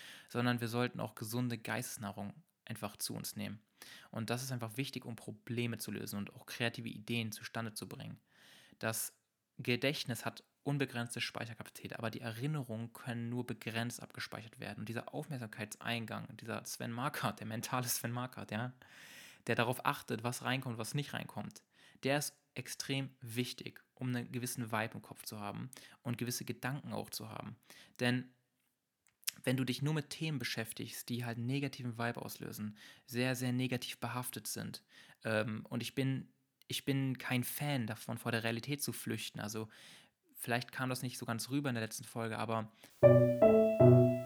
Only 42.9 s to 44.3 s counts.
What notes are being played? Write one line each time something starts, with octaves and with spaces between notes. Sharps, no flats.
B2 D5
A3 E5
B2 E5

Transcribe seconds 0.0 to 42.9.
sondern wir sollten auch gesunde Geistesnahrung einfach zu uns nehmen. Und das ist einfach wichtig, um Probleme zu lösen und auch kreative Ideen zustande zu bringen. Das Gedächtnis hat unbegrenzte Speicherkapazität, aber die Erinnerungen können nur begrenzt abgespeichert werden. Und dieser Aufmerksamkeitseingang, dieser Sven Markert, der mentale Sven Markert, ja, der darauf achtet, was reinkommt, was nicht reinkommt, der ist extrem wichtig, um einen gewissen Vibe im Kopf zu haben und gewisse Gedanken auch zu haben. Denn wenn du dich nur mit Themen beschäftigst, die halt negativen Vibe auslösen, sehr, sehr negativ behaftet sind, ähm, und ich bin, ich bin kein Fan davon, vor der Realität zu flüchten. Also vielleicht kam das nicht so ganz rüber in der letzten Folge, aber